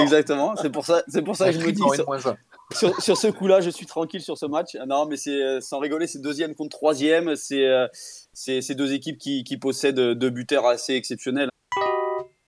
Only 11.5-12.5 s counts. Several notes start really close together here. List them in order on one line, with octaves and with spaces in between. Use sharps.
B5 G4 D#5 F#4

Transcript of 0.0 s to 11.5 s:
Exactement. C'est pour ça. C'est pour ça que je me dis sur, sur, ce coup-là, je suis tranquille sur ce match. Non, mais c'est euh, sans rigoler, c'est deuxième contre troisième. C'est euh, c'est deux équipes qui, qui possèdent deux buteurs assez exceptionnels.